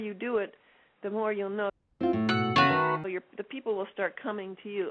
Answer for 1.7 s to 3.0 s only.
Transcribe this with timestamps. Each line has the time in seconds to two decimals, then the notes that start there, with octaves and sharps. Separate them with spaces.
2.01 C4 E4 F4
2.13 A2
2.29 G#2 B2 F#4 F#5 E6
2.56 C#3 E3 A3 B3 F#4
2.70 D#3 D#4 B4 A#5 B5